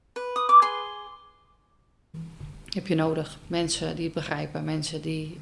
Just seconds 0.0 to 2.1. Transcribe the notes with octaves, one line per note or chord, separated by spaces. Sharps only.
B4
D#6
D6
G#4 C6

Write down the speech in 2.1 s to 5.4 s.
Heb je nodig. Mensen die het begrijpen. Mensen die...